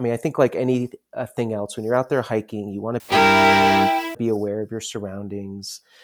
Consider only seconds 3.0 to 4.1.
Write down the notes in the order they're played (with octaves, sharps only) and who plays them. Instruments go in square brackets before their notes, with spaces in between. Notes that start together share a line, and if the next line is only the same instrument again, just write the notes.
[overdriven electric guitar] G2 G4 [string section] E4 [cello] A#4 [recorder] G5